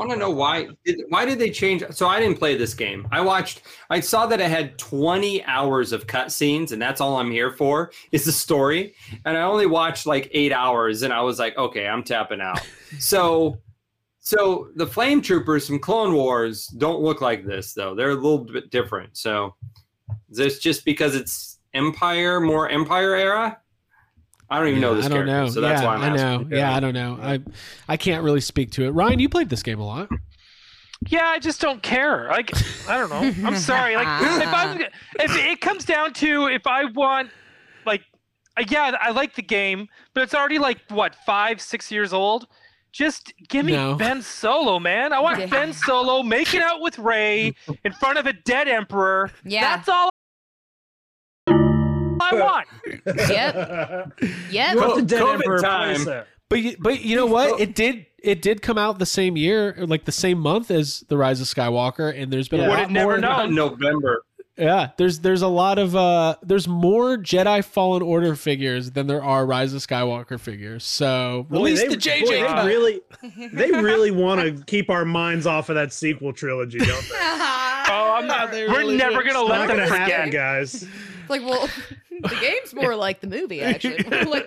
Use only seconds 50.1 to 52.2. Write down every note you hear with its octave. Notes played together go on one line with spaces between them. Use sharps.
E2 D3 A3 E4 F4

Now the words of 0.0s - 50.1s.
want to know why. Did, why did they change? So I didn't play this game. I watched. I saw that it had 20 hours of cutscenes, and that's all I'm here for is the story. And I only watched like eight hours, and I was like, okay, I'm tapping out. so, so the Flame Troopers from Clone Wars don't look like this though. They're a little bit different. So, is this just because it's Empire, more Empire era? I don't even know this I don't character, know. so that's yeah, why I'm I know. Yeah, I don't know. I I can't really speak to it. Ryan, you played this game a lot. Yeah, I just don't care. Like, I don't know. I'm sorry. Like, if I'm, if it comes down to if I want, like, uh, yeah, I like the game, but it's already like what five, six years old. Just give me No. Ben Solo, man. I want Yeah. Ben Solo making out with Rey in front of a dead emperor. Yeah. That's all